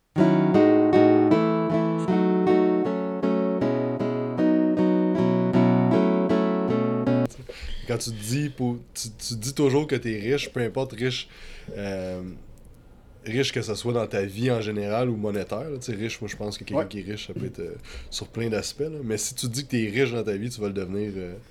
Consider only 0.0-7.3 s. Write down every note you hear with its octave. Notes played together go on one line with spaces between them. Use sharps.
D#3 F#3 C#4 E4
A2 G#3 D#4 F#4
A2 G#3 D#4 F#4
E3 A3 E4
E3 A3 E4
F#3 A3 D#4 F#4
F#3 A3 D#4 F#4
F#3 A3 C#4
F#3 A3 C#4
B2 G#3 C#4 E4
B2 G#3 C#4 E4
F#3 B3 D#4
F#3 B3 D#4
B2 F#3 C#4 E4
B2 F#3 C#4 E4
F#3 A3 C#4 E4
F#3 A3 C#4 E4
B2 A3 C#4
B2 A3 C#4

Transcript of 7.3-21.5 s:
tu. Quand tu dis, pour, tu, tu dis toujours que t'es riche, peu importe riche, euh, riche que ce soit dans ta vie en général ou monétaire. là. Tu riche, moi je pense que quelqu'un Ouais. qui est riche, ça peut être euh, sur plein d'aspects. Mais si tu dis que t'es riche dans ta vie, tu vas le devenir euh,